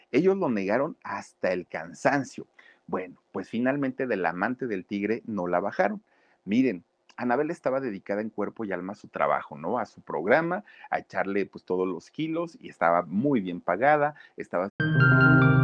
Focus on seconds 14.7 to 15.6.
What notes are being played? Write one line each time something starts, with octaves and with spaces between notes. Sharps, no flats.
D#3 G6
C3 F6
C3
F6
D#3
D6